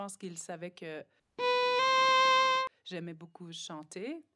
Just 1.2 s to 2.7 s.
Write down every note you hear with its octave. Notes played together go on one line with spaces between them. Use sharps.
B4
C5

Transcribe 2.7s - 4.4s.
j'aimais beaucoup chanter.